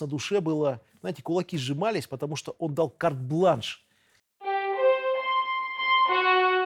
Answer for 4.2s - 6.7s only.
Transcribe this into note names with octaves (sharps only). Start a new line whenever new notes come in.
G4
C5
C6
C6
F#4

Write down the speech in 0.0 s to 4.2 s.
на душе было, знаете, кулаки сжимались, потому что он дал карт-бланш,